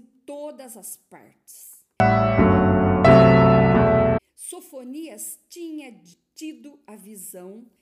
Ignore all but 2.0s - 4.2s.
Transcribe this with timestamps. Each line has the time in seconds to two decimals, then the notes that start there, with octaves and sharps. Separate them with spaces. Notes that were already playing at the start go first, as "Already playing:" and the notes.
Already playing: A1 A2 G3 E5 F#5
2.38 G1 F#2 F#3 A3
3.04 C2 C3 F#3 A3 E5
3.72 E2 B2 A3